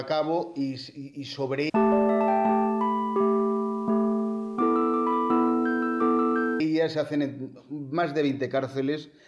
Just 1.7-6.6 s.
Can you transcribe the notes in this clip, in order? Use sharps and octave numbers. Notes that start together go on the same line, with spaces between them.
A3 G4 A5
D5
E5
A5
G5
A3 G4 A5
B5
A3 G4
A3 G4
B3 E4 A4 D6
E6
D6
B5
D6
B3 E4 A4 E6
E6
G6
E6
B3 E4 A4 D6
E6
G6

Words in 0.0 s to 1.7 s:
a cabo y, sobre